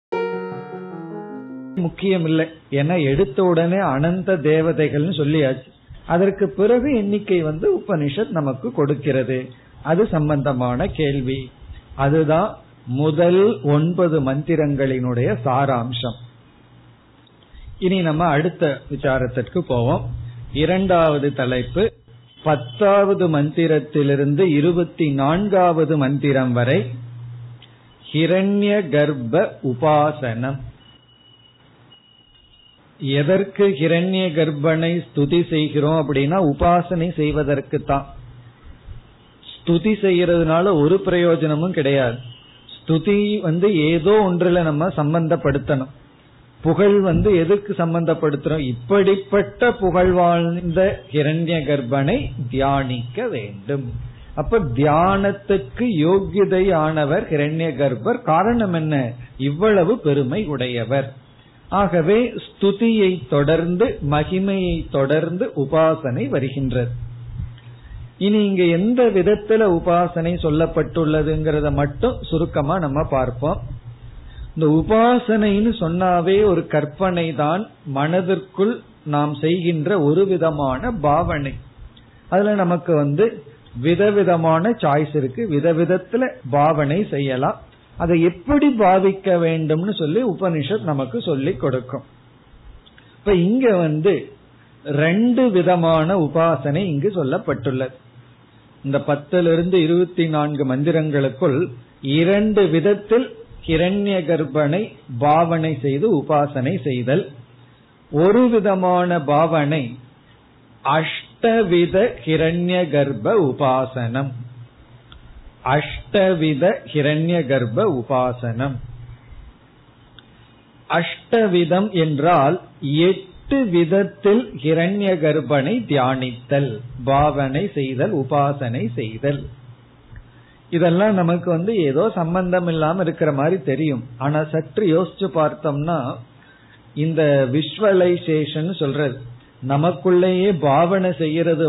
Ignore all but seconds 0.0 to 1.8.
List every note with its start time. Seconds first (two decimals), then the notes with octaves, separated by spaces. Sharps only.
0.12 F#3 A#4
0.33 F#3
0.52 D3
0.72 F#3
0.91 E3
1.10 G#3
1.30 C3
1.50 C3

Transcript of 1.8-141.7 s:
முக்கியம் இல்லை ஏன்னா எடுத்த உடனே அனந்த தேவதைகள்னு சொல்லியாச்சு. அதற்கு பிறகு எண்ணிக்கை வந்து உபனிஷத் நமக்கு கொடுக்கிறது. அது சம்பந்தமான கேள்வி. அதுதான் முதல் ஒன்பது மந்திரங்களினுடைய சாராம்சம். இனி நம்ம அடுத்த விசாரத்திற்கு போவோம். இரண்டாவது தலைப்பு பத்தாவது மந்திரத்திலிருந்து இருபத்தி நான்காவது மந்திரம் வரை ஹிரண்ய கர்ப்ப உபாசனம். எதற்கு ஹிரண்ய கர்ப்பனை ஸ்துதி செய்கிறோம் அப்படின்னா உபாசனை செய்வதற்கு தான் ஸ்துதி செய்யறதுனால ஒரு பிரயோஜனமும் கிடையாது. ஸ்துதி வந்து ஏதோ ஒன்றுல நம்ம சம்பந்தப்படுத்தணும். புகழ் வந்து எதுக்கு சம்பந்தப்படுத்துறோம்? இப்படிப்பட்ட புகழ் வாழ்ந்த ஹிரண்ய கர்ப்பனை தியானிக்க வேண்டும். அப்ப தியானத்துக்கு யோகியதை ஆனவர் ஹிரண்ய கர்ப்பர். காரணம் என்ன? இவ்வளவு பெருமை உடையவர். ஆகவே ஸ்துதியை தொடர்ந்து மகிமையை தொடர்ந்து உபாசனை வருகின்றது. இனி இங்க எந்த விதத்துல உபாசனை சொல்லப்பட்டுள்ளதுங்கிறத மட்டும் சுருக்கமா நம்ம பார்ப்போம். இந்த உபாசனைன்னு சொன்னாவே ஒரு கற்பனை தான் மனதிற்குள் நாம் செய்கின்ற ஒரு விதமான பாவனை. அதுல நமக்கு வந்து விதவிதமான சாய்ஸ் இருக்கு. விதவிதத்துல பாவனை செய்யலாம். அதை எப்படி பாவிக்க வேண்டும்னு சொல்லி உபனிஷத் நமக்கு சொல்லி கொடுக்கும். இப்ப இங்க வந்து ரெண்டு விதமான உபாசனை இங்கு சொல்லப்பட்டுள்ளது. இந்த பத்திலிருந்து இருபத்தி நான்கு மந்திரங்களுக்குள் இரண்டு விதத்தில் கிரண்ய கர்ப்பனை பாவனை செய்து உபாசனை செய்தல். ஒரு விதமான பாவனை அஷ்டவித ஹிரண்ய கர்ப்ப உபாசனம். அஷ்டவித ஹிரண்ய கர்ப்ப உபாசனம். அஷ்டவிதம் என்றால் எட்டு விதத்தில் ஹிரண்ய கர்ப்பனை தியானித்தல் பாவனை செய்தல் உபாசனை செய்தல். இதெல்லாம் நமக்கு வந்து ஏதோ சம்பந்தம் இல்லாம இருக்கிற மாதிரி தெரியும். ஆனா சற்று யோசிச்சு பார்த்தோம்னா இந்த விஷுவலைசேஷன் சொல்றது நமக்குள்ளேயே பாவனை செய்யறது